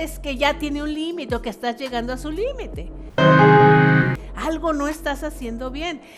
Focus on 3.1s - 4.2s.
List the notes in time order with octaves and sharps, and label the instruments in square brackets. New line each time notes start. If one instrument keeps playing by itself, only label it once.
[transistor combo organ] C3 D#3 F#3 [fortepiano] C5
[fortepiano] G#4
[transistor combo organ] C3 D#3 F#3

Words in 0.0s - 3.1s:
es que ya tiene un límite o que estás llegando a su límite.